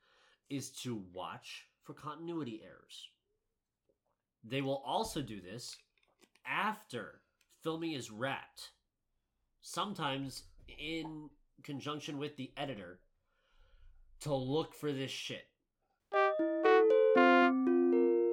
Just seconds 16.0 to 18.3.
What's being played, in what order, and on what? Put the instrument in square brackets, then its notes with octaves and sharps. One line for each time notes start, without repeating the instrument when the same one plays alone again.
[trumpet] G4 [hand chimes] D#5
[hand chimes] E4
[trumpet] F#4 [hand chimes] A4
[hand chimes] C5
[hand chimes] C4 [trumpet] F4
[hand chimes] C4
F4
A#4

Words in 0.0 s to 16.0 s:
is to watch for continuity errors. They will also do this after filming is wrapped, sometimes in conjunction with the editor, to look for this shit.